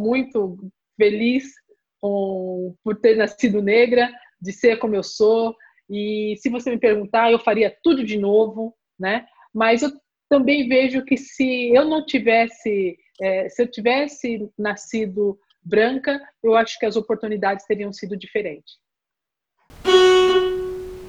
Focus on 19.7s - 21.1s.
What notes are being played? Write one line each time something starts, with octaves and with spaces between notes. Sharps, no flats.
F#4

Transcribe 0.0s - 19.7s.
muito feliz com, por ter nascido negra, de ser como eu sou. E se você me perguntar, eu faria tudo de novo, né? Mas eu também vejo que se eu não tivesse, é, se eu tivesse nascido branca, eu acho que as oportunidades teriam sido diferentes.